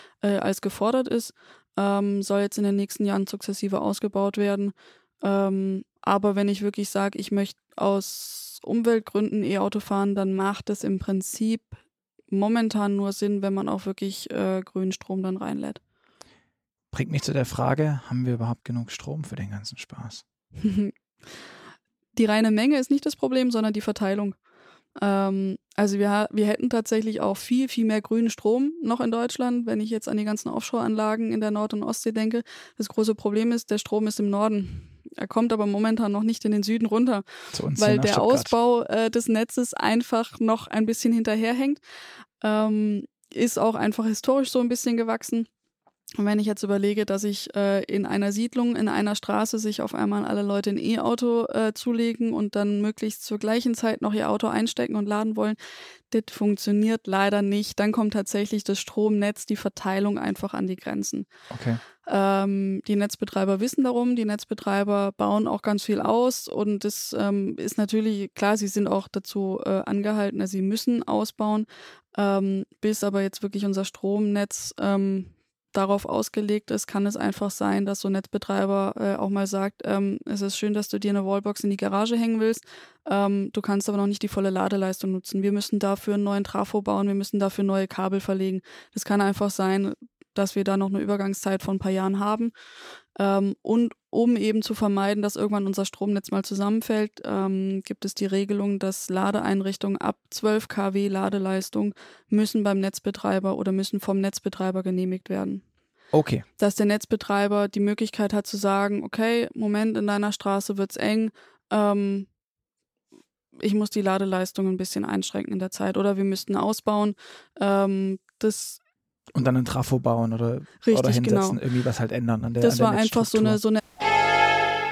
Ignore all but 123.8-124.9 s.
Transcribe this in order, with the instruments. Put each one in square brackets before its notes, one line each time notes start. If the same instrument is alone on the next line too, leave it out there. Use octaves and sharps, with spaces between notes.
[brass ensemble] G1 F5 G#5 [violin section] G#4 A4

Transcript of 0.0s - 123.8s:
äh, als gefordert ist. Ähm, soll jetzt in den nächsten Jahren sukzessive ausgebaut werden. Ähm, aber wenn ich wirklich sage, ich möchte aus Umweltgründen E-Auto fahren, dann macht es im Prinzip momentan nur Sinn, wenn man auch wirklich äh, grünen Strom dann reinlädt. Bringt mich zu der Frage, haben wir überhaupt genug Strom für den ganzen Spaß? die reine Menge ist nicht das Problem, sondern die Verteilung. Ähm, also wir, wir hätten tatsächlich auch viel, viel mehr grünen Strom noch in Deutschland, wenn ich jetzt an die ganzen Offshore-Anlagen in der Nord- und Ostsee denke. Das große Problem ist, der Strom ist im Norden. Er kommt aber momentan noch nicht in den Süden runter, weil der. Ausbau äh, des Netzes einfach noch ein bisschen hinterherhängt. Ähm, ist auch einfach historisch so ein bisschen gewachsen. Und wenn ich jetzt überlege, dass ich äh, in einer Siedlung, in einer Straße sich auf einmal alle Leute ein E-Auto äh, zulegen und dann möglichst zur gleichen Zeit noch ihr Auto einstecken und laden wollen, das funktioniert leider nicht. Dann kommt tatsächlich das Stromnetz, die Verteilung einfach an die Grenzen. Okay. Ähm, die Netzbetreiber wissen darum, die Netzbetreiber bauen auch ganz viel aus und das ähm, ist natürlich, klar, sie sind auch dazu äh, angehalten, also sie müssen ausbauen, ähm, bis aber jetzt wirklich unser Stromnetz ähm, darauf ausgelegt ist, kann es einfach sein, dass so ein Netzbetreiber äh, auch mal sagt, ähm, es ist schön, dass du dir eine Wallbox in die Garage hängen willst, ähm, du kannst aber noch nicht die volle Ladeleistung nutzen. Wir müssen dafür einen neuen Trafo bauen, wir müssen dafür neue Kabel verlegen. Das kann einfach sein, dass wir da noch eine Übergangszeit von ein paar Jahren haben. Ähm, und um eben zu vermeiden, dass irgendwann unser Stromnetz mal zusammenfällt, ähm, gibt es die Regelung, dass Ladeeinrichtungen ab 12 kW Ladeleistung müssen beim Netzbetreiber oder müssen vom Netzbetreiber genehmigt werden. Okay. Dass der Netzbetreiber die Möglichkeit hat zu sagen, okay, Moment, in deiner Straße wird's eng, ähm, ich muss die Ladeleistung ein bisschen einschränken in der Zeit oder wir müssten ausbauen. Ähm, das und dann einen Trafo bauen oder, Richtig, oder hinsetzen, genau. irgendwie was halt ändern an der Das an der war einfach so eine, so eine